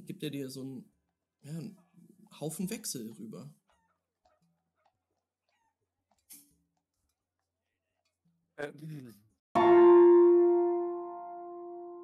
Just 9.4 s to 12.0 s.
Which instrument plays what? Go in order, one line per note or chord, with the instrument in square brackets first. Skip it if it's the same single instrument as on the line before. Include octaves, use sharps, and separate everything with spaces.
[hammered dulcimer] F4 A5 A#5 C#6